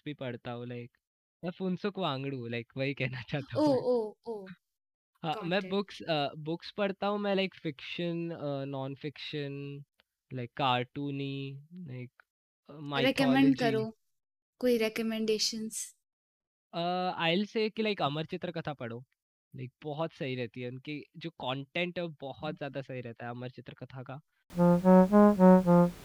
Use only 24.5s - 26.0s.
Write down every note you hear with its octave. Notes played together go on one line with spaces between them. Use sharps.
F3
F#3
G#3
F#3
F3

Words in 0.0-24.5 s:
भी पढ़ता हूँ लाइक। मैं फुनसुक वांगडू लाइक वही कहना चाहता हूँ Oh, मैं। oh, oh, हाँ मैं got it. बुक्स बुक्स पढ़ता हूँ मैं like fiction non fiction like cartoony like recommend करो कोई रेकमेंडेशंस आई विल से कि लाइक अमर चित्र कथा पढ़ो। लाइक बहुत सही रहती है उनकी जो कंटेंट है बहुत ज़्यादा सही रहता है अमर चित्र कथा का